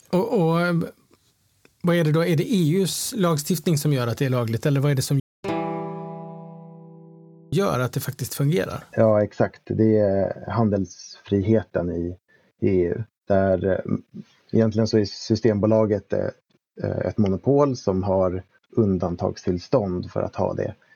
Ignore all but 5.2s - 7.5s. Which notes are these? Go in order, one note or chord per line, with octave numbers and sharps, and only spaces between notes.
E3 G3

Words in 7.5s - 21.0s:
gör att det faktiskt fungerar? Ja, exakt. Det är handelsfriheten i EU. Där eh, egentligen så är Systembolaget eh, eh, ett monopol som har undantagstillstånd för att ha det